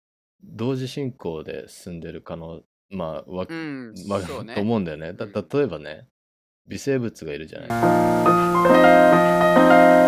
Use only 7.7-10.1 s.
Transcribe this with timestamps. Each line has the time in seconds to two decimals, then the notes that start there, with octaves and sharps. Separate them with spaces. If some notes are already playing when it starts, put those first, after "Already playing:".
Already playing: A#2 F5
7.82 F3 D#4
8.26 F3 D#6
8.55 C6
8.65 C5
8.69 C4 D#4
8.74 D#5
8.84 F5
9.12 F3 D#5
9.41 D#5
9.56 C4 D#4
9.70 F5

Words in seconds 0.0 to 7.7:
同時進行で進んでる可能まあわ、うん、まあそうね。と思うんだよね。だうん例えばね微生物がいるじゃない。